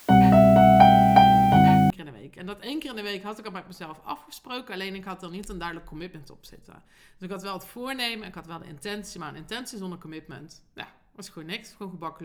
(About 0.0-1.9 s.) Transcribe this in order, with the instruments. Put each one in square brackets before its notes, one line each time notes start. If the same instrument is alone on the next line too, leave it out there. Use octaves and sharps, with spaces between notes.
[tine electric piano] C2 B2 G3 C4 [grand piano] F#5
[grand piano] E5
F#5
G5
G5
[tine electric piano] F#2 D3 G3 C4 E4 [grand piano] F#5